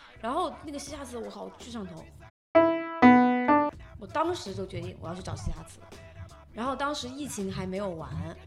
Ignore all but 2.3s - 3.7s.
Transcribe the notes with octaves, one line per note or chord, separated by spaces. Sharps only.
E4
B3
D4